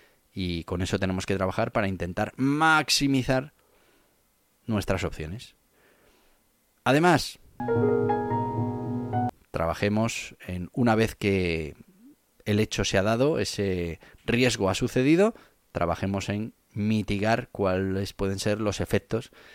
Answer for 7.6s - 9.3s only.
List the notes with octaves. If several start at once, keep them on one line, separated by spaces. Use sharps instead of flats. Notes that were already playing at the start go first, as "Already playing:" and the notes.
Already playing: B2 G#5
A#4
B2
G#4
A#4
B2
G#5
B2 A#5
B2
B2
B2 F#5